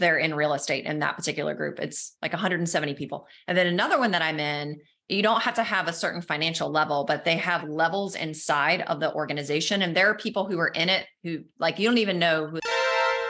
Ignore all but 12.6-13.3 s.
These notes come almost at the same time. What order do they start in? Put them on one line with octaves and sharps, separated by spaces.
A5 A#4 E5 C5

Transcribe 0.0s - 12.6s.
they're in real estate in that particular group. It's like 170 people. And then another one that I'm in you don't have to have a certain financial level, but they have levels inside of the organization. And there are people who are in it who like you don't even know who